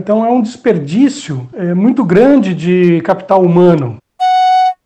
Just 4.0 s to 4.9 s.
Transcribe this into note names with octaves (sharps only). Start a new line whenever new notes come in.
F#5